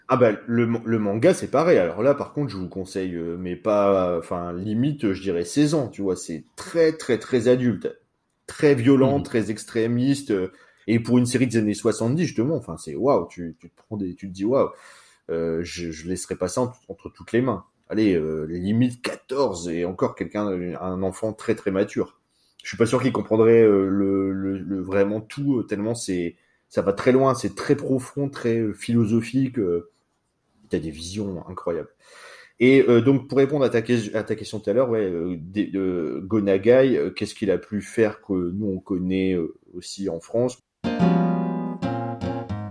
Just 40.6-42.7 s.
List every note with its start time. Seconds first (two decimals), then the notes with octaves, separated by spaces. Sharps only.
40.84 A#3 D4 C5 D#5
40.99 F3 G3 G#3 B3 C#4 F#4
41.82 A#2 C4 C#4
42.21 A#2 C4 C#4
42.49 G#2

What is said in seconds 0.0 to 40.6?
Ah bah le, le manga c'est pareil. Alors là par contre je vous conseille euh, mais pas enfin limite je dirais 16 ans, tu vois, c'est très très très adulte, très violent, Mhm. très extrémiste euh, et pour une série des années 70 justement, enfin c'est waouh, tu, tu te prends des tu te dis waouh. Euh, je je laisserai pas ça entre, entre toutes les mains. Allez, euh, limite 14 et encore quelqu'un un enfant très très mature. Je suis pas sûr qu'il comprendrait euh, le, le, le vraiment tout euh, tellement c'est ça va très loin, c'est très profond, très euh, philosophique. T'as des visions incroyables. Et euh, donc pour répondre à ta, que- à ta question tout à l'heure, ouais, euh, euh, Gonagai, qu'est-ce qu'il a pu faire que nous on connaît euh, aussi en France?